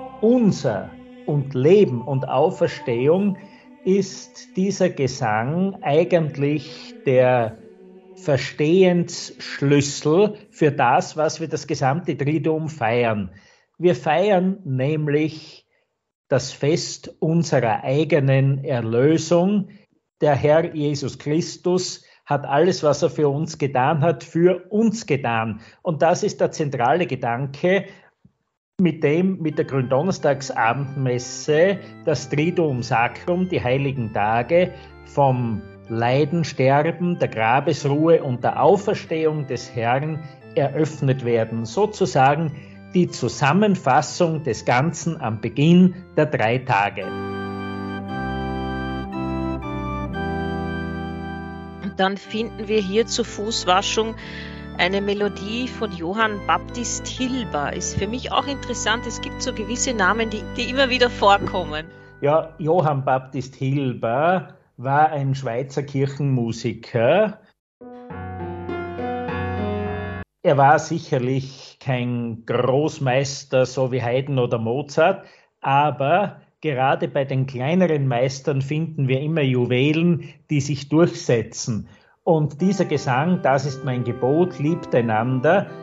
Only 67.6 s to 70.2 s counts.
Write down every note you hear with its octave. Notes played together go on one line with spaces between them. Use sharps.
B3
F#2
F3
F4
B3
F#2
G#3
C#2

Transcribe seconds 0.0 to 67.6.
unser und Leben und Auferstehung, ist dieser Gesang eigentlich der Verstehensschlüssel für das, was wir das gesamte Triduum feiern. Wir feiern nämlich das Fest unserer eigenen Erlösung. Der Herr Jesus Christus hat alles, was er für uns getan hat, für uns getan. Und das ist der zentrale Gedanke, mit dem mit der Gründonnerstagsabendmesse das Triduum Sacrum, die heiligen Tage vom Leiden, Sterben, der Grabesruhe und der Auferstehung des Herrn eröffnet werden. Sozusagen die Zusammenfassung des Ganzen am Beginn der drei Tage. Dann finden wir hier zur Fußwaschung eine Melodie von Johann Baptist Hilber. Ist für mich auch interessant. Es gibt so gewisse Namen, die, die immer wieder vorkommen. Ja, Johann Baptist Hilber war ein Schweizer Kirchenmusiker.